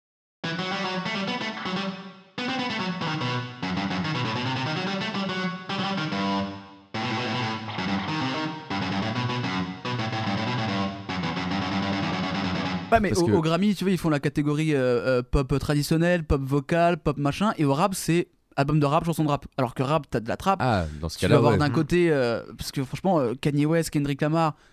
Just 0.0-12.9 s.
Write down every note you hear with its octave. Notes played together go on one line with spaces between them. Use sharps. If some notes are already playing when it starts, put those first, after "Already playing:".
E3
F#3
G3
F#3
A3
G3
B3
A3
F#3
G3
B3
C4
B3
A3
F#3
E3
D#3
B2
F#2
G2
F#2
D#3
B2
A2
B2
C3
C3
D#3
F#3
G3
A3
G3
F#3
G3
F#3
G3
D#3
G2
A2
B2
A2
B2
A2
B2
A2
F#2
G2
D#3
C3
D#3
G2
F#2
G2
A2
B2
B2
F#2
B2
A2
A2
G2
A2
B2
A2
G2
F#2
E2
F#2
G2
F#2
G2
G2
G2
E2
F#2
F#2
G2
F#2
E2
F#2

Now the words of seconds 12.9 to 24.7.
Ouais, mais parce au, que- au Grammy, tu vois, ils font la catégorie euh, euh, pop traditionnelle, pop vocal, pop machin, et au rap, c'est album de rap, chanson de rap. Alors que rap, t'as de la trappe. Ah, dans ce tu vas cas-là, avoir ouais. d'un côté, euh, parce que franchement, euh, Kanye West, Kendrick Lamar,